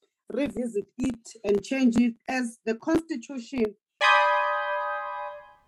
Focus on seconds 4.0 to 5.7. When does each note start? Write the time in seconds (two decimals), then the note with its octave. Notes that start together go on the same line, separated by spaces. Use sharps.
4.01 D5 G#5 B5 C6 D#6 G6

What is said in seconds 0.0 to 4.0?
revisit it and change it as the constitution